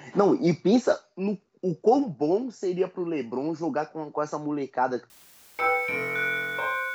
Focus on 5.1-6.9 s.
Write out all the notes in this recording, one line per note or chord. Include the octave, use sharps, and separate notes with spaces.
B4 G5 E6 C#7
F1 D7
F#6
C5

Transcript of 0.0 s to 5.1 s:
Não, e pensa no o quão bom seria pro LeBron jogar com, com essa molecada